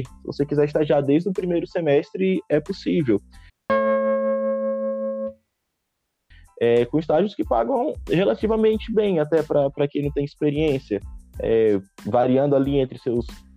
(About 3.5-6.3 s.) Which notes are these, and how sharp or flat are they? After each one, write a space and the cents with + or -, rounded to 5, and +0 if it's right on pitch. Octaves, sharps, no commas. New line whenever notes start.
A3 +0 C#5 -40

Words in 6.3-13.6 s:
É, com estágios que pagam relativamente bem, até para quem não tem experiência. É, variando ali entre seus